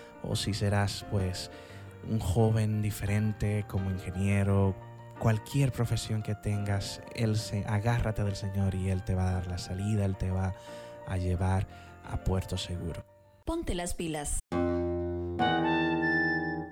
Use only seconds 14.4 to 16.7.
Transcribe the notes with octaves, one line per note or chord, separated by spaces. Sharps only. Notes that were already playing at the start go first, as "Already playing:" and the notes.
F2
E2 D#3 F#5
A5
A6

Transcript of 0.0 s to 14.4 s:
o si serás pues un joven diferente como ingeniero, cualquier profesión que tengas, Él se, agárrate del Señor y Él te va a dar la salida, Él te va a llevar a puerto seguro. Ponte las pilas.